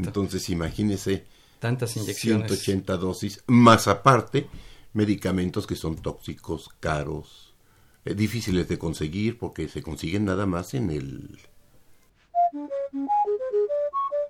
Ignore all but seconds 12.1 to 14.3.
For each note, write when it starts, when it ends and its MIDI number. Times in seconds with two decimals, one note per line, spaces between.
12.35 12.46 77
12.53 12.68 62
12.69 12.86 73
12.93 13.05 61
13.08 13.23 80
13.26 13.35 68
13.39 13.49 72
13.52 13.65 68
13.69 13.87 74
13.93 14.07 85
14.11 14.21 74